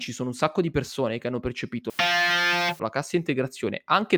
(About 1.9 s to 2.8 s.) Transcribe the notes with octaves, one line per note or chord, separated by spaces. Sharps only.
F3